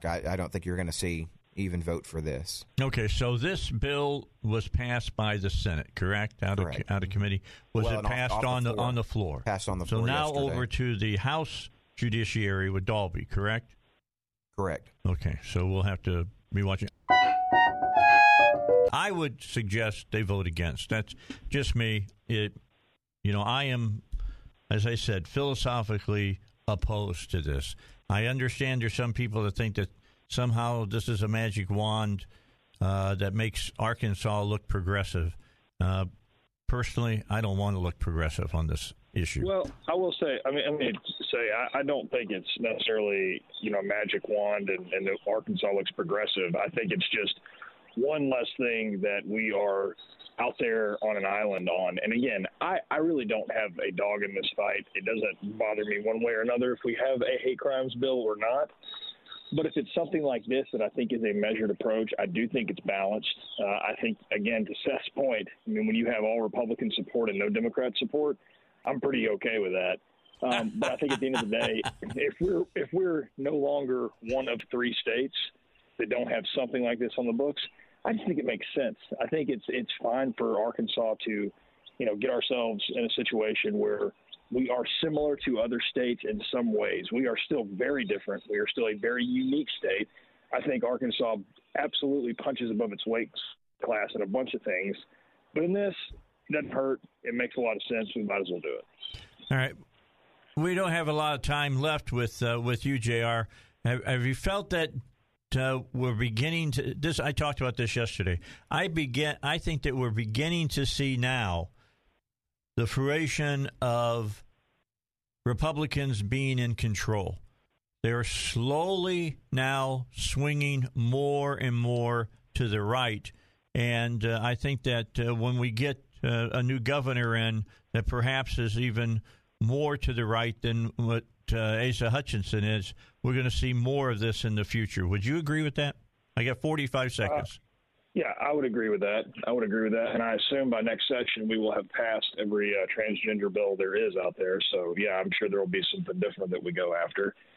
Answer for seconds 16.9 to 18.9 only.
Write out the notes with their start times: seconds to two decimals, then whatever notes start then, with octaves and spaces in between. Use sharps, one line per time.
17.10 F#5 B5
17.52 F#5 A#5
17.67 F#5
17.82 F#5
17.95 F5 G#5
18.39 D5
18.54 D5
18.69 B4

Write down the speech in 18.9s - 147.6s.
I would suggest they vote against. That's just me. It, you know, I am, as I said, philosophically opposed to this. I understand there's some people that think that somehow this is a magic wand uh, that makes Arkansas look progressive. Uh, personally, I don't want to look progressive on this issue. Well, I will say, I mean, I mean, say I, I don't think it's necessarily you know magic wand and, and Arkansas looks progressive. I think it's just one less thing that we are out there on an island on. And again, I, I really don't have a dog in this fight. It doesn't bother me one way or another if we have a hate crimes bill or not. But if it's something like this that I think is a measured approach, I do think it's balanced. Uh, I think, again, to Seth's point, I mean, when you have all Republican support and no Democrat support, I'm pretty okay with that. Um, but I think at the end of the day, if we're if we're no longer one of three states that don't have something like this on the books, I just think it makes sense. I think it's it's fine for Arkansas to, you know, get ourselves in a situation where we are similar to other states in some ways. We are still very different. We are still a very unique state. I think Arkansas absolutely punches above its weight class in a bunch of things. But in this, it doesn't hurt. It makes a lot of sense. We might as well do it. All right. We don't have a lot of time left with uh, with you, J.R. Have, have you felt that uh, we're beginning to this. I talked about this yesterday. I begin. I think that we're beginning to see now the fruition of Republicans being in control. They're slowly now swinging more and more to the right, and uh, I think that uh, when we get uh, a new governor in, that perhaps is even more to the right than what uh, Asa Hutchinson is, we're going to see more of this in the future. Would you agree with that? I got 45 seconds. Yeah, I would agree with that. I would agree with that. And I assume by next session we will have passed every uh, transgender bill there is out there. So, yeah, I'm sure there will be something different that we go after.